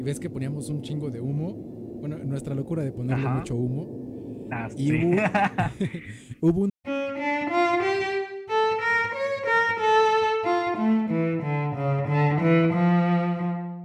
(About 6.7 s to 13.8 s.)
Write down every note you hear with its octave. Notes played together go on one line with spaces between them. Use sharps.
C#4
D4
F4
G4
A4
A#4
C#5
A#4
A4
F4
A3
E3
D3
C#3
D3
E3
F3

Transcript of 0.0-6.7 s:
ves que poníamos un chingo de humo. Bueno, nuestra locura de ponerle mucho humo. Ah, y hubo, un